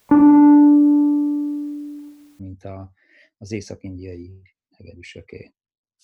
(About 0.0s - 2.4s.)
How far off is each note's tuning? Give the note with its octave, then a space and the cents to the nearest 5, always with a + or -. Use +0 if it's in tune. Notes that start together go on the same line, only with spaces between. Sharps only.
D4 -5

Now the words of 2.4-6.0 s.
mint a, az észak-indiai hegedűsöké.